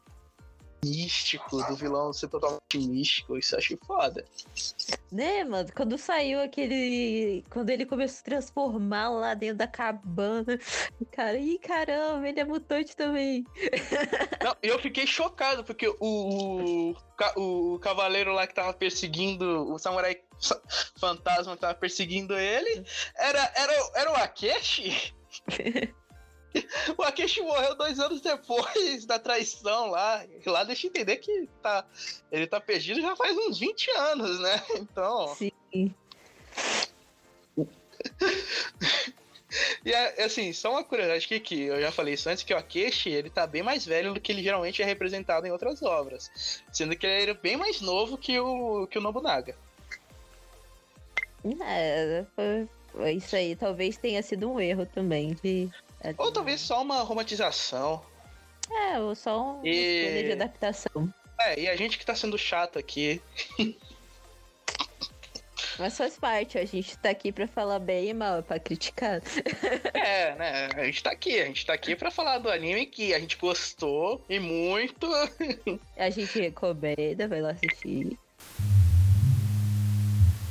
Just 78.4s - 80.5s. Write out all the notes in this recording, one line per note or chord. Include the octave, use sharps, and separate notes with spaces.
G#2
G2
F2
F2
G2
G#2
C3
G#2
F2